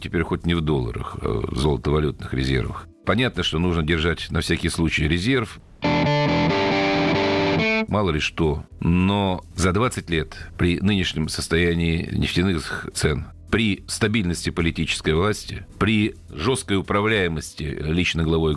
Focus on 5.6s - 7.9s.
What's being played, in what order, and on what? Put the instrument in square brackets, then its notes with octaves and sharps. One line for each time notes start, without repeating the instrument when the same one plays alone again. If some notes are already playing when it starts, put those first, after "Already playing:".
[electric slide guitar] E2 D4
D3 D4
E2 D4
A3 D4 G4
E2 D4 G4
E2
E4
A3 D4 G4
E2
A3